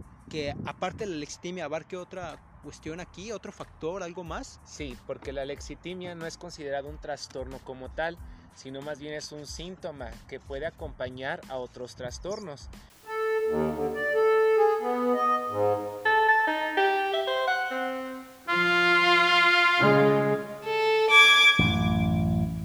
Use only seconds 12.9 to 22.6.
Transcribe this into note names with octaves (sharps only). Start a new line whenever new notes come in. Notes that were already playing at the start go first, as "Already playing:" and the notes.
A4
D#2
D3
D5
A4
G#4
B3
D#5
G#2
A4
A5
D#4
G4
E5
C5
F#5
C4
F3 F4
C#3 G#3
A4
D6 G#6
A1 F#2